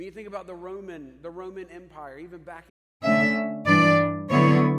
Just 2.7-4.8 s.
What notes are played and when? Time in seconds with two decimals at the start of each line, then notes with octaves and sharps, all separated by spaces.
3.03 D3 A3 C#4 E5
3.66 G2 E3 G3 D4 D5
4.29 D3 F#3 B3 E4 C#5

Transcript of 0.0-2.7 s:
mean, you think about the Roman, the Roman Empire, even back